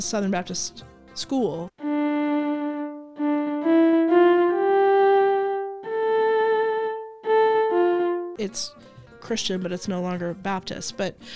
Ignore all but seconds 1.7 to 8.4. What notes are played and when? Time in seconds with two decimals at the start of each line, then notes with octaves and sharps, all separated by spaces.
1.83 D4
3.19 D4
3.64 E4
4.10 F4
4.55 G4
5.91 A4
7.27 A4
7.72 F4